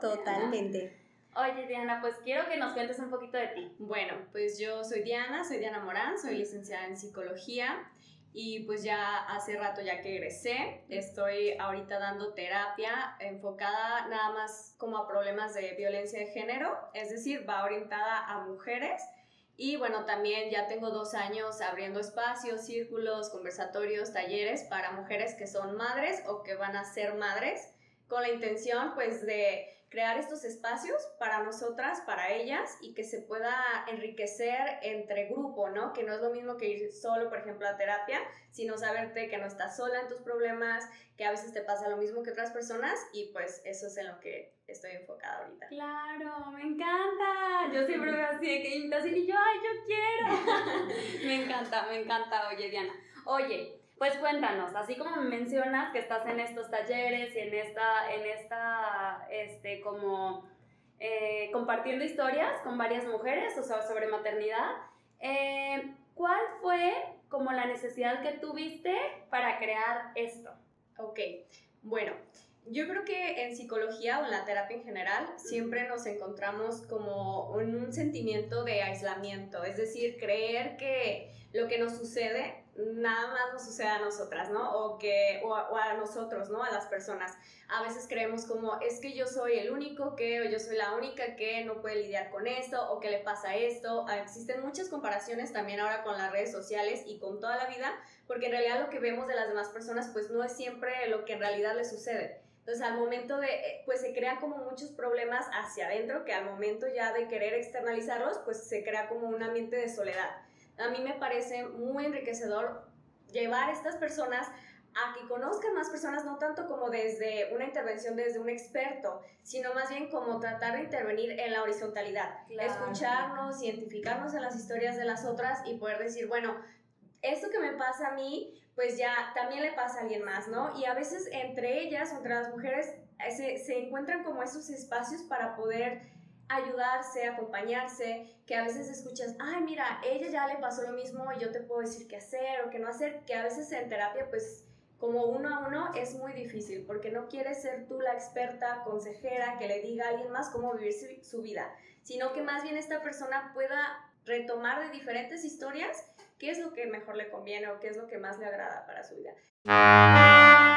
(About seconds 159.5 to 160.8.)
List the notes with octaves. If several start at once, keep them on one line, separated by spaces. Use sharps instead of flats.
G#2
D4